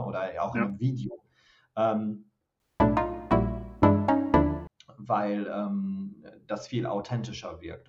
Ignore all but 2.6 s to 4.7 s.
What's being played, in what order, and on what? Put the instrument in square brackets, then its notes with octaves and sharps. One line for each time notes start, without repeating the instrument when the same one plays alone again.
[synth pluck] B1 A2 F#3 A3 D4 E4
D#4 F4
A#1 A#2 G3 E4 F#4
G2 E3 G#3 D4 E4
C#4 D#4
D#2 D3 F3 D4 E4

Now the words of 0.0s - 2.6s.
oder auch ja. in einem Video. Ähm,